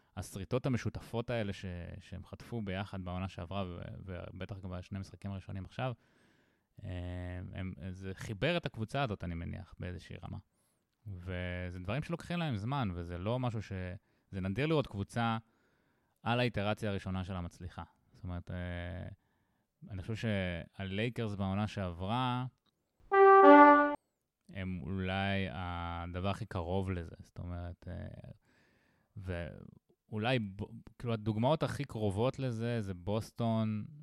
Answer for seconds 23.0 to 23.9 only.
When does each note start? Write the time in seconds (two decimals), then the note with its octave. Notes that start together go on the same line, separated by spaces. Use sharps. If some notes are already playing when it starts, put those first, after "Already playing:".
23.13 G4
23.43 D4